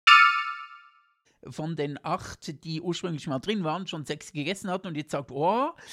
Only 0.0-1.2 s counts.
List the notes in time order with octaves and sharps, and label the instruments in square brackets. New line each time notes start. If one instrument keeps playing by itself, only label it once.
[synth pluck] D6 E6 F6 A6 C#7 D#7